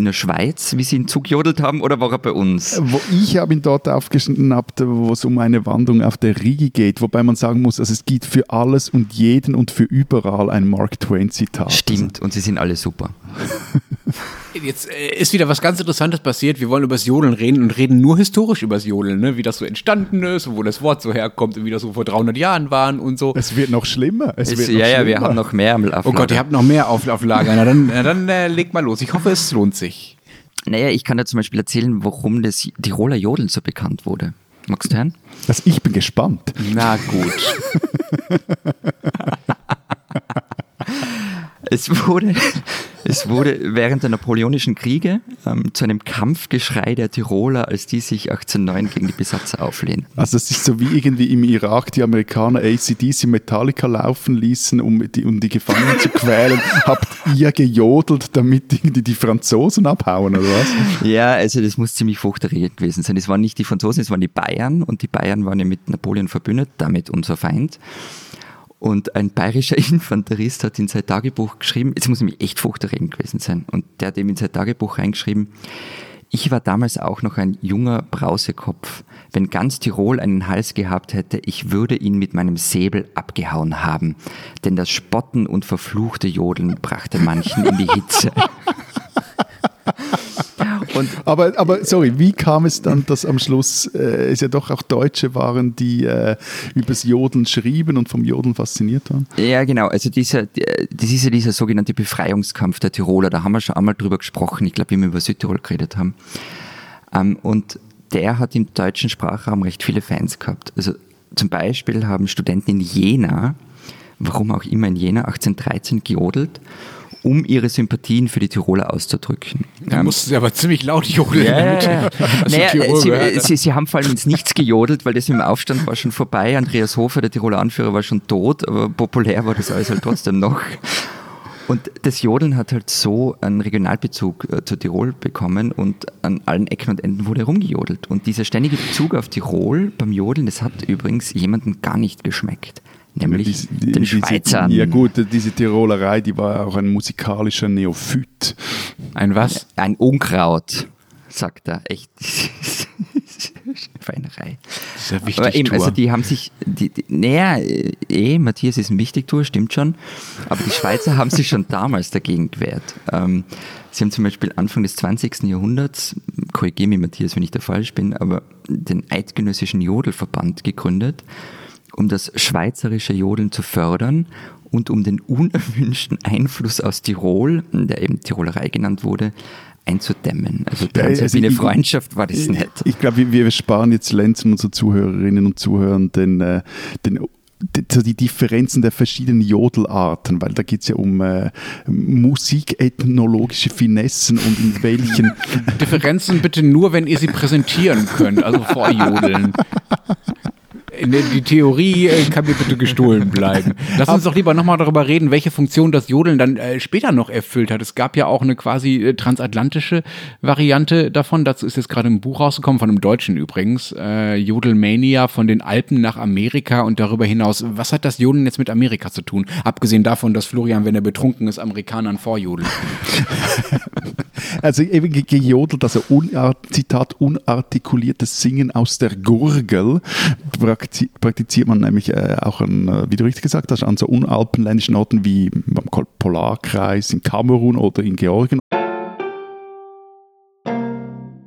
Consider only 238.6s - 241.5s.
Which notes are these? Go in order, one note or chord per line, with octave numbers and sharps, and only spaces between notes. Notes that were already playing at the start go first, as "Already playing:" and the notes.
F#3 A3 F4 A4
G4
C2 A#3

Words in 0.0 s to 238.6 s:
in der Schweiz, wie sie ihn zugejodelt haben, oder war er bei uns? Wo ich habe ihn dort aufgeschnappt, wo es um eine Wanderung auf der Rigi geht, wobei man sagen muss, also es gibt für alles und jeden und für überall ein Mark Twain-Zitat. Stimmt, und sie sind alle super. Jetzt äh, ist wieder was ganz Interessantes passiert. Wir wollen über das Jodeln reden und reden nur historisch über das Jodeln, ne? wie das so entstanden ist und wo das Wort so herkommt und wie das so vor 300 Jahren waren und so. Es wird noch schlimmer. Es es, wird ja, noch ja, schlimmer. wir haben noch mehr am Oh Gott, ihr habt noch mehr auf, auf Lager. Na dann, na dann äh, legt mal los. Ich hoffe, es lohnt sich. Naja, ich kann dir zum Beispiel erzählen, warum das Tiroler Jodeln so bekannt wurde. Magst du hören? Also ich bin gespannt. Na gut. Es wurde, es wurde während der Napoleonischen Kriege ähm, zu einem Kampfgeschrei der Tiroler, als die sich 1809 gegen die Besatzer auflehnen. Also es ist so wie irgendwie im Irak die Amerikaner ACDC Metallica laufen ließen, um die, um die Gefangenen zu quälen. Habt ihr gejodelt, damit die, die Franzosen abhauen, oder was? Ja, also das muss ziemlich furchterregend gewesen sein. Es waren nicht die Franzosen, es waren die Bayern und die Bayern waren ja mit Napoleon verbündet, damit unser Feind. Und ein bayerischer Infanterist hat in sein Tagebuch geschrieben, jetzt muss nämlich echt furchterregend gewesen sein, und der hat eben in sein Tagebuch reingeschrieben, ich war damals auch noch ein junger Brausekopf. Wenn ganz Tirol einen Hals gehabt hätte, ich würde ihn mit meinem Säbel abgehauen haben. Denn das Spotten und verfluchte Jodeln brachte manchen in die Hitze. Und aber, aber sorry, wie kam es dann, dass am Schluss äh, es ja doch auch Deutsche waren, die äh, übers Jodeln schrieben und vom Jodeln fasziniert waren? Ja, genau. Also dieser, das ist ja dieser sogenannte Befreiungskampf der Tiroler. Da haben wir schon einmal drüber gesprochen. Ich glaube, wie wir über Südtirol geredet haben. Ähm, und der hat im deutschen Sprachraum recht viele Fans gehabt. Also zum Beispiel haben Studenten in Jena, warum auch immer in Jena, 1813 gejodelt um ihre Sympathien für die Tiroler auszudrücken. Du ähm, mussten sie aber ziemlich laut jodeln. Ja, ja, ja. naja, sie, sie, sie, haben vor allem ins Nichts gejodelt, weil das dem Aufstand war schon vorbei. Andreas Hofer, der Tiroler Anführer, war schon tot, aber populär war das alles halt trotzdem noch. Und das Jodeln hat halt so einen Regionalbezug äh, zu Tirol bekommen und an allen Ecken und Enden wurde rumgejodelt. Und dieser ständige Bezug auf Tirol beim Jodeln, das hat übrigens jemandem gar nicht geschmeckt nämlich die, die, den Schweizern. ja gut, diese Tirolerei, die war auch ein musikalischer Neophyt. Ein was? Ein Unkraut, sagt er. Echt. Ist ja wichtig. Aber eben, also die haben sich, die, die, naja, eh, Matthias ist ein Wichtigtour, stimmt schon. Aber die Schweizer haben sich schon damals dagegen gewehrt. Ähm, sie haben zum Beispiel Anfang des 20. Jahrhunderts, korrigiere mich Matthias, wenn ich da falsch bin, aber den Eidgenössischen Jodelverband gegründet um das schweizerische Jodeln zu fördern und um den unerwünschten Einfluss aus Tirol, der eben Tirolerei genannt wurde, einzudämmen. Also Transalpine also Freundschaft war das nicht. Ich, ich glaube, wir sparen jetzt Lenzen unsere Zuhörerinnen und Zuhörern den, äh, den so die Differenzen der verschiedenen Jodelarten, weil da geht es ja um äh, musikethnologische Finessen und in welchen. Differenzen bitte nur, wenn ihr sie präsentieren könnt, also vor Jodeln. Die Theorie äh, kann mir bitte gestohlen bleiben. Lass uns doch lieber nochmal darüber reden, welche Funktion das Jodeln dann äh, später noch erfüllt hat. Es gab ja auch eine quasi äh, transatlantische Variante davon. Dazu ist jetzt gerade ein Buch rausgekommen, von einem Deutschen übrigens. Äh, Jodelmania von den Alpen nach Amerika und darüber hinaus. Was hat das Jodeln jetzt mit Amerika zu tun? Abgesehen davon, dass Florian, wenn er betrunken ist, Amerikanern vorjodelt. also eben gejodelt, also unart, Zitat, unartikuliertes Singen aus der Gurgel praktiziert man nämlich äh, auch an, äh, wie du richtig gesagt hast, an so unalpenländischen Orten wie am Polarkreis in Kamerun oder in Georgien